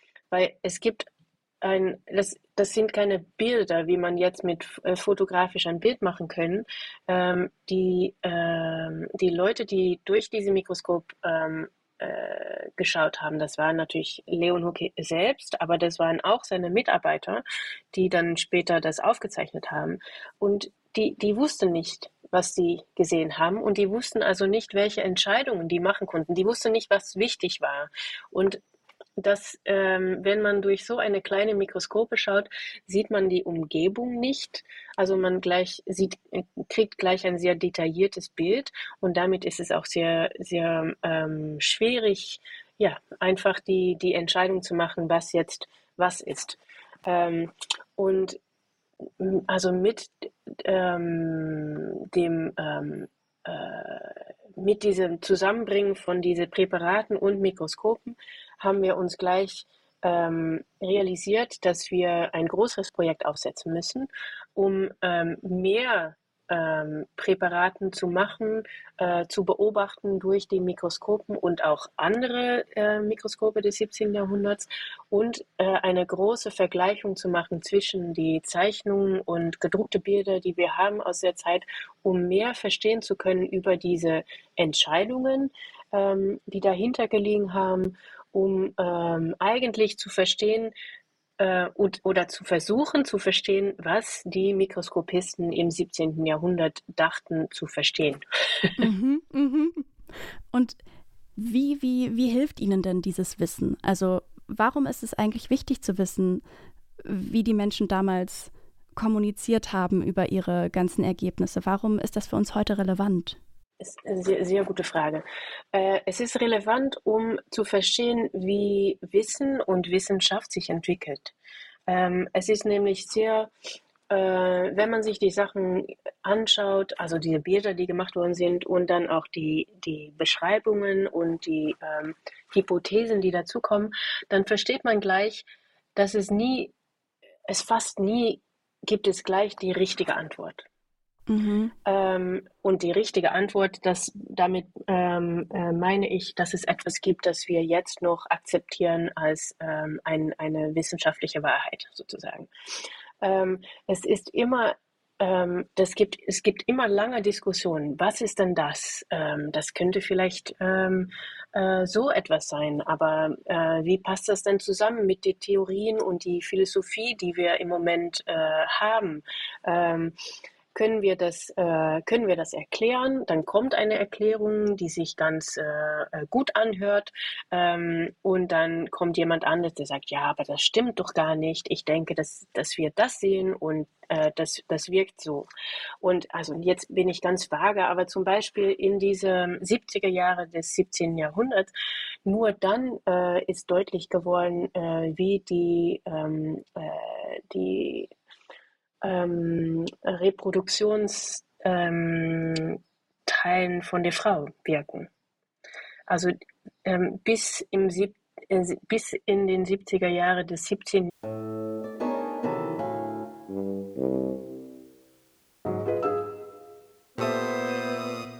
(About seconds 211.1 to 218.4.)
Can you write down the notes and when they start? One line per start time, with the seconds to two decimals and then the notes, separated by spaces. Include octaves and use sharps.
211.23 A2
211.84 D5
212.00 B3 D4 D#4 G#4 A#4 C#5
212.43 C3 D#3 E3 F#3 A4
212.79 D2 A2 F5 G#5
213.49 G2
213.97 C2
215.65 G#2 F#3
215.86 F4 G#4 B4 D#5
216.03 G#4 F5 E6
217.18 A#2 B3 G4 A4 C5 E5 D#6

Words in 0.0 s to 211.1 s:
Weil es gibt ein, das, das sind keine Bilder, wie man jetzt mit äh, fotografisch ein Bild machen können. Ähm, die, ähm, die Leute, die durch diese Mikroskop ähm, äh, geschaut haben. Das waren natürlich Leon Hucke selbst, aber das waren auch seine Mitarbeiter, die dann später das aufgezeichnet haben. Und die, die wussten nicht, was sie gesehen haben und die wussten also nicht, welche Entscheidungen die machen konnten. Die wussten nicht, was wichtig war. Und dass ähm, wenn man durch so eine kleine Mikroskope schaut, sieht man die Umgebung nicht. Also man gleich sieht, kriegt gleich ein sehr detailliertes Bild und damit ist es auch sehr, sehr ähm, schwierig, ja, einfach die, die Entscheidung zu machen, was jetzt was ist. Ähm, und also mit ähm, dem ähm, äh, mit diesem Zusammenbringen von diesen Präparaten und Mikroskopen haben wir uns gleich ähm, realisiert, dass wir ein größeres Projekt aufsetzen müssen, um ähm, mehr ähm, Präparaten zu machen, äh, zu beobachten durch die Mikroskopen und auch andere äh, Mikroskope des 17. Jahrhunderts und äh, eine große Vergleichung zu machen zwischen die Zeichnungen und gedruckte Bilder, die wir haben aus der Zeit, um mehr verstehen zu können über diese Entscheidungen, ähm, die dahinter gelegen haben, um ähm, eigentlich zu verstehen, äh, und, oder zu versuchen zu verstehen, was die Mikroskopisten im 17. Jahrhundert dachten zu verstehen. Mhm, mhm. Und wie, wie, wie hilft Ihnen denn dieses Wissen? Also warum ist es eigentlich wichtig zu wissen, wie die Menschen damals kommuniziert haben über ihre ganzen Ergebnisse? Warum ist das für uns heute relevant? Ist eine sehr, sehr gute Frage. Äh, es ist relevant, um zu verstehen, wie Wissen und Wissenschaft sich entwickelt. Ähm, es ist nämlich sehr, äh, wenn man sich die Sachen anschaut, also diese Bilder, die gemacht worden sind und dann auch die, die Beschreibungen und die ähm, Hypothesen, die dazukommen, dann versteht man gleich, dass es nie, es fast nie gibt es gleich die richtige Antwort. Mhm. Ähm, und die richtige Antwort, das, damit ähm, äh, meine ich, dass es etwas gibt, das wir jetzt noch akzeptieren als ähm, ein, eine wissenschaftliche Wahrheit sozusagen. Ähm, es ist immer ähm, das gibt, es gibt immer lange Diskussionen. Was ist denn das? Ähm, das könnte vielleicht äh, so etwas sein, aber äh, wie passt das denn zusammen mit den Theorien und die Philosophie, die wir im Moment äh, haben? Können wir das, äh, können wir das erklären. Dann kommt eine Erklärung, die sich ganz äh, äh, gut anhört. Ähm, und dann kommt jemand anderes, der sagt, ja, aber das stimmt doch gar nicht. Ich denke, dass, dass wir das sehen und äh, das, das wirkt so. Und also jetzt bin ich ganz vage, aber zum Beispiel in diese 70er Jahre des 17. Jahrhunderts, nur dann äh, ist deutlich geworden, äh, wie die, ähm, äh, die ähm, Reproduktionsteilen ähm, von der Frau wirken. Also ähm, bis, im Sieb äh, bis in den 70er Jahren des 17.